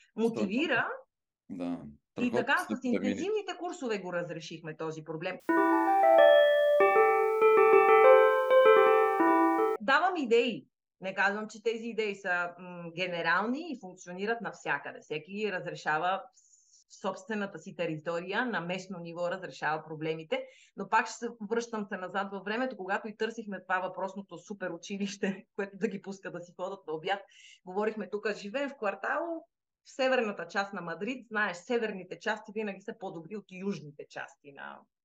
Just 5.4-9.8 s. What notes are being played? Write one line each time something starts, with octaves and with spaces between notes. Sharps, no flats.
E4
G4
A5
G5
E5
D5
G4
A4
A4
G4
G4
A4
C5
C5
A4
G4
G4
E4
G4
A4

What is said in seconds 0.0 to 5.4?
мотивира да. И така, с интензивните курсове го разрешихме този проблем.